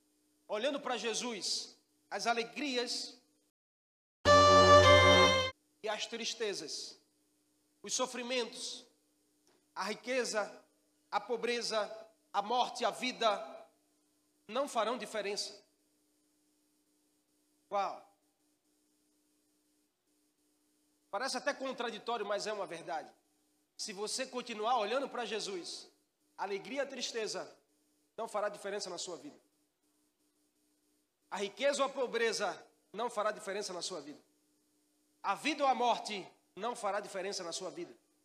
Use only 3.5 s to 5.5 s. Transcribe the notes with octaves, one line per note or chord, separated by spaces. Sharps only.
F#2 D5
C5